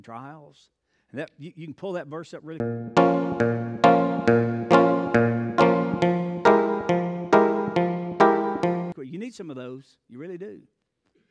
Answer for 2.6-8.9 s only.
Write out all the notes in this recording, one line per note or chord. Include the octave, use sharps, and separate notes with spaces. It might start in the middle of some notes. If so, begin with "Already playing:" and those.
Already playing: A#2
F3 A#3 C#4 F4
A#2
F3 A#3 C#4 F4
A#2
F3 A#3 C#4 F4
A#2
F3 A#3 C#4 F4
F3
G#3 E4 G4 A#4
F3
G#3 E4 G4 A#4
F3
G#3 E4 G4 A#4
F3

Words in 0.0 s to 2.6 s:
trials? And that, you, you can pull that verse up really